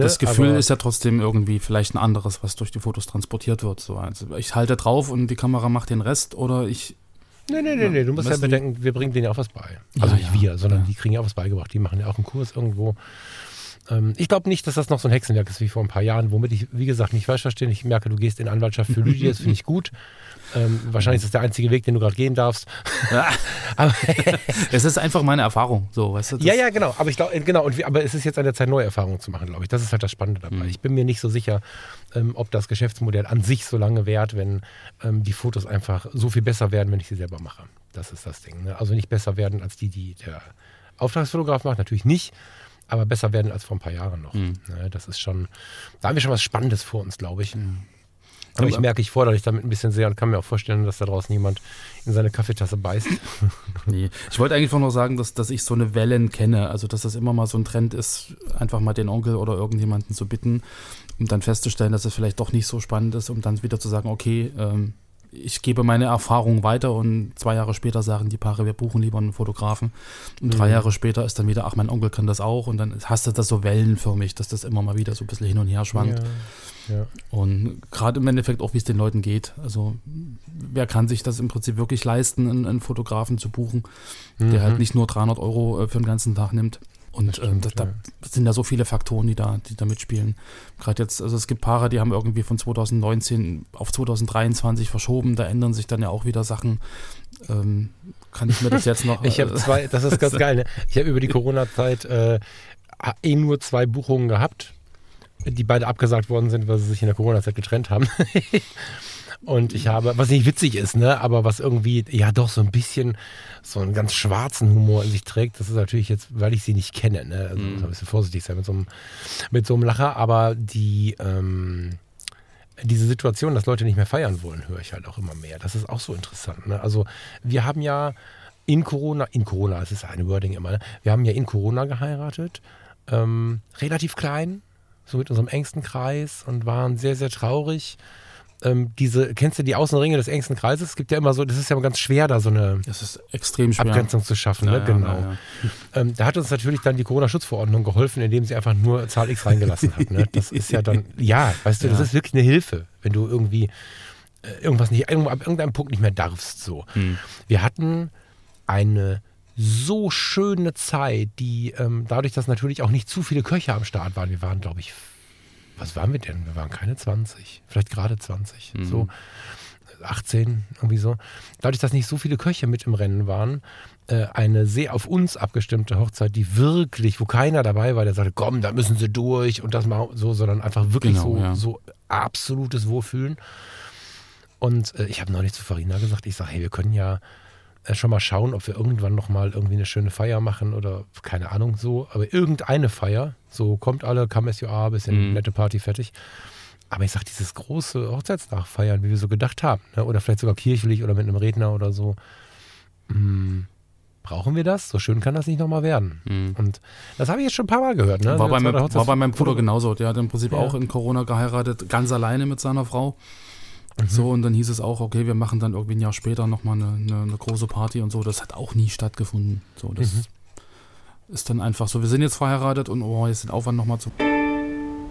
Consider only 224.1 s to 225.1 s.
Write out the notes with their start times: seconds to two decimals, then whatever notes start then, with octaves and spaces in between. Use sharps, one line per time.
224.20 D4 A4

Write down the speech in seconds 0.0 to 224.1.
das Gefühl Aber- ist ja trotzdem irgendwie vielleicht ein anderes, was durch die Fotos transportiert wird. So, also ich halte drauf und die Kamera macht den Rest oder ich. Nee, nee, nee, nee. Du musst ja bedenken, wir bringen denen ja auch was bei. Also Ja, nicht wir, sondern ja. die kriegen ja auch was beigebracht. Die machen ja auch einen Kurs irgendwo. Ähm, ich glaube nicht, dass das noch so ein Hexenwerk ist wie vor ein paar Jahren, womit ich, wie gesagt, nicht falsch verstehe. Ich merke, du gehst in Anwaltschaft für Lydia, das finde ich gut. Ähm, wahrscheinlich ist das der einzige Weg, den du gerade gehen darfst. Aber, Es ist einfach meine Erfahrung. So, weißt du? ja, ja, genau. Aber ich glaube, genau. Und aber es ist jetzt an der Zeit, neue Erfahrungen zu machen, glaube ich. Das ist halt das Spannende dabei. Mhm. Ich bin mir nicht so sicher, ähm, ob das Geschäftsmodell an sich so lange währt, wenn ähm, die Fotos einfach so viel besser werden, wenn ich sie selber mache. Das ist das Ding. Ne? Also nicht besser werden als die, die der Auftragsfotograf macht, natürlich nicht. Aber besser werden als vor ein paar Jahren noch. Mhm. Das ist schon, da haben wir schon was Spannendes vor uns, glaube ich. Aber ich merke, ich fordere dich damit ein bisschen sehr und kann mir auch vorstellen, dass da draußen jemand in seine Kaffeetasse beißt. Nee. Ich wollte eigentlich noch sagen, dass, dass ich so eine Wellen kenne. Also, dass das immer mal so ein Trend ist, einfach mal den Onkel oder irgendjemanden zu bitten, um dann festzustellen, dass es vielleicht doch nicht so spannend ist, um dann wieder zu sagen, okay, ähm, ich gebe meine Erfahrung weiter und zwei Jahre später sagen die Paare, wir buchen lieber einen Fotografen. Und drei Mhm. Jahre später ist dann wieder, ach, mein Onkel kann das auch. Und dann hast du das so wellenförmig, dass das immer mal wieder so ein bisschen hin und her schwankt. Ja, ja. Und gerade im Endeffekt auch, wie es den Leuten geht. Also, wer kann sich das im Prinzip wirklich leisten, einen, einen Fotografen zu buchen, der halt nicht nur 300 Euro äh, für den ganzen Tag nimmt. Und. Das stimmt, ähm, da, ja. da sind ja so viele Faktoren, die da, die da mitspielen. Gerade jetzt, also es gibt Paare, die haben irgendwie von 2019 auf 2023 verschoben. Da ändern sich dann ja auch wieder Sachen. Ähm, kann ich mir das jetzt noch. Ich habe äh, zwei, das ist ganz geil, ne? Ich habe über die Corona-Zeit äh, eh nur zwei Buchungen gehabt, die beide abgesagt worden sind, weil sie sich in der Corona-Zeit getrennt haben. Und ich habe, was nicht witzig ist, ne, aber was irgendwie, ja doch so ein bisschen so einen ganz schwarzen Humor in sich trägt, das ist natürlich jetzt, weil ich sie nicht kenne, ne, also muss man ein bisschen vorsichtig sein mit so einem, mit so einem Lacher, aber die, ähm, diese Situation, dass Leute nicht mehr feiern wollen, höre ich halt auch immer mehr. Das ist auch so interessant. Ne? Also wir haben ja in Corona, in Corona, es ist eine Wording immer, ne? wir haben ja in Corona geheiratet, ähm, relativ klein, so mit unserem engsten Kreis und waren sehr, sehr traurig. Ähm, diese, kennst du die Außenringe des engsten Kreises? Es gibt ja immer so, das ist ja immer ganz schwer, da so eine. Abgrenzung zu schaffen, Ja, ne? ja, genau. ja. Ähm, da hat uns natürlich dann die Corona-Schutzverordnung geholfen, indem sie einfach nur Zahl X reingelassen hat. Ne? Das ist ja dann, ja, weißt du, das ist wirklich eine Hilfe, wenn du irgendwie äh, irgendwas nicht, ab irgendeinem Punkt nicht mehr darfst. So. Hm. Wir hatten eine so schöne Zeit, die ähm, dadurch, dass natürlich auch nicht zu viele Köche am Start waren. Wir waren, glaube ich, was waren wir denn? Wir waren keine 20, vielleicht gerade 20, Mhm. so 18, irgendwie so. Dadurch, dass nicht so viele Köche mit im Rennen waren, äh, eine sehr auf uns abgestimmte Hochzeit, die wirklich, wo keiner dabei war, der sagte, komm, da müssen sie durch und das mal so, sondern einfach wirklich Genau, so, ja. so absolutes Wohlfühlen. Und äh, ich habe neulich zu Farina gesagt, ich sage, hey, wir können ja schon mal schauen, ob wir irgendwann noch mal irgendwie eine schöne Feier machen oder keine Ahnung so, aber irgendeine Feier, so kommt alle, you are, bisschen Mhm. nette Party fertig. Aber ich sag, dieses große Hochzeitstag feiern, wie wir so gedacht haben, ne? oder vielleicht sogar kirchlich oder mit einem Redner oder so, hm, brauchen wir das? So schön kann das nicht nochmal werden. Mhm. Und das habe ich jetzt schon ein paar Mal gehört. Ne? War, bei der war bei meinem Bruder genauso. Der hat im Prinzip Ja. auch in Corona geheiratet, ganz alleine mit seiner Frau. So, und dann hieß es auch, okay, wir machen dann irgendwie ein Jahr später nochmal eine, eine, eine große Party und so. Das hat auch nie stattgefunden. So, das Mhm. ist dann einfach so, wir sind jetzt verheiratet und oh, jetzt den Aufwand nochmal zu